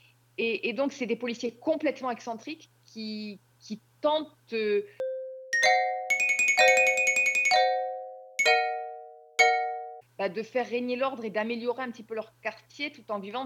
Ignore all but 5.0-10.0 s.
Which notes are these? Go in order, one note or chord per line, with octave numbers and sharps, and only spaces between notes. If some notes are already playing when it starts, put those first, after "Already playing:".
Already playing: C5
A#6
C5 D#5 F#5 C7
C#7
D#7
C#7
D#7
C#7
C5 D#5 F#5 D#7
C#7
D#7
C#7
D#7
C#7
D#7
C#7
D#7
C#7
C5 D#5 F#5
C#7
A#4 D#5 F#5 D#7
A#4 D#5 F#5 C#7